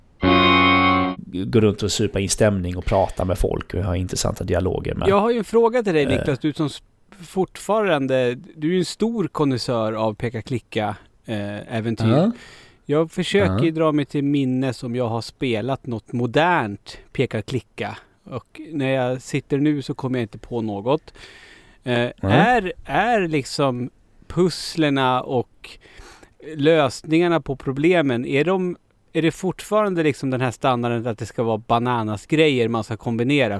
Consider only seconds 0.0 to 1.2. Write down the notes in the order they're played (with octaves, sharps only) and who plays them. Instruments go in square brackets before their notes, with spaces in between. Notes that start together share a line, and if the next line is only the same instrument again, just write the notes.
[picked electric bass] F#2 [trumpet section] C4 F#4 C#6 [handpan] C#4 F4 [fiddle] C6 D#6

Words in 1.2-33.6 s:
gå runt och supa in stämning och prata med folk och ha intressanta dialoger med. Jag har ju en fråga till dig Eh. Niklas, du som fortfarande, du är ju en stor konnässör av peka-klicka eh, äventyr. Ja. Jag försöker Ja. dra mig till minnes om jag har spelat något modernt peka-klicka. Och när jag sitter nu så kommer jag inte på något. Eh, är, är liksom pusslerna och lösningarna på problemen, är de är det fortfarande liksom den här standarden att det ska vara bananasgrejer man ska kombinera